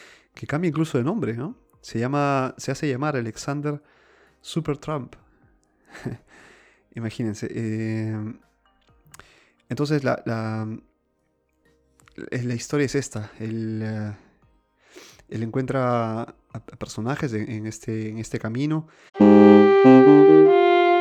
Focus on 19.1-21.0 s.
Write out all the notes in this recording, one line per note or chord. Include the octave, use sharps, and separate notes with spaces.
G#2 G4
C3
D3
D#3
F4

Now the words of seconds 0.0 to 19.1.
que cambia incluso de nombre, ¿no? Se, llama, se hace llamar Alexander Supertramp. Imagínense. Eh, entonces la, la, historia es esta. Él, eh, él encuentra a, personajes en, este, en este camino